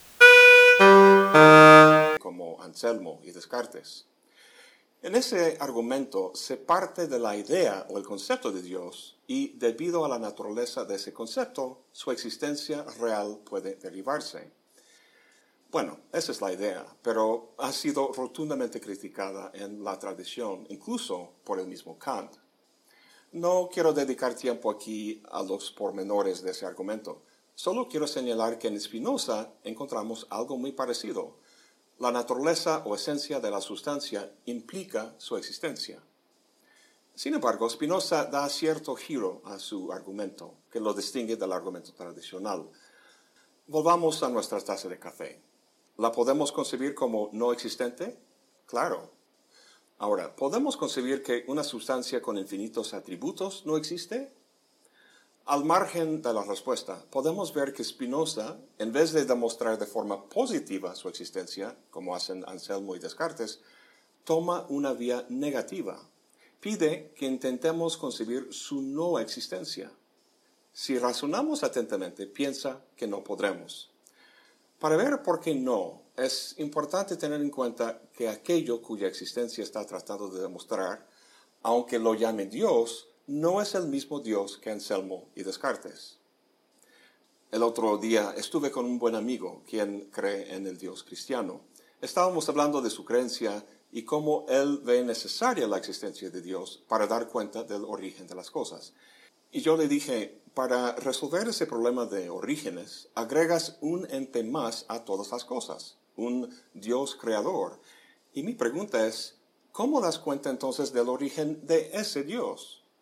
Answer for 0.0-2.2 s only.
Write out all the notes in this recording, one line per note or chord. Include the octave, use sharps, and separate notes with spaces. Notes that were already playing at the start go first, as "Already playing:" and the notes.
B4
G3
D#3